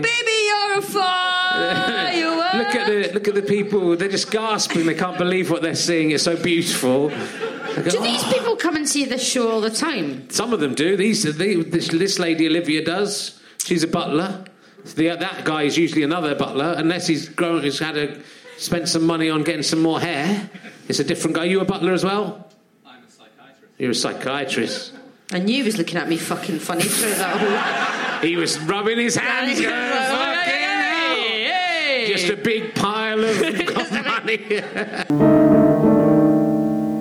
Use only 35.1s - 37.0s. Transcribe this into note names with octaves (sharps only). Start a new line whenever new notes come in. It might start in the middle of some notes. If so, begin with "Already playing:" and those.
Already playing: D3
A3 D#4
D3
A3 D#4
D#3
A3 D4
D#3